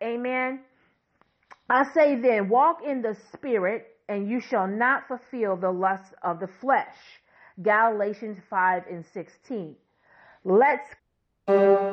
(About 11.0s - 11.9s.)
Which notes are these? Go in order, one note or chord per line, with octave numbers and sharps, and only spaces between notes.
G3